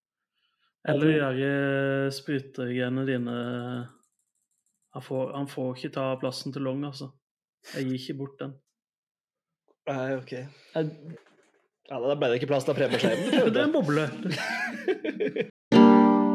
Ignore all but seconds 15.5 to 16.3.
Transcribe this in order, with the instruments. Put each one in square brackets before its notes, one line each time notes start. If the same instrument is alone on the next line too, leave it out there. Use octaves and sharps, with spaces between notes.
[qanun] G3 A#3 D4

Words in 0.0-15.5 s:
Eller de der eh, sprutegreiene dine han får, han får ikke ta plassen til Long, altså. Jeg gir ikke bort den. Nei, ok. jeg, Ja, Da ble det ikke plass til Preben Det er en boble.